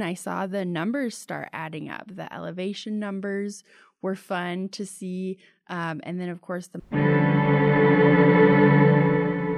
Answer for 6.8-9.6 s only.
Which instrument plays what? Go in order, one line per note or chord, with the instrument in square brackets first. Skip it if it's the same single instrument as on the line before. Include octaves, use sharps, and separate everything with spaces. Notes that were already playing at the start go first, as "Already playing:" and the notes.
[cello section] D3 F3 G3 C#4 A4 B4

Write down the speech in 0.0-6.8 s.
I saw the numbers start adding up. The elevation numbers were fun to see, um, and then of course the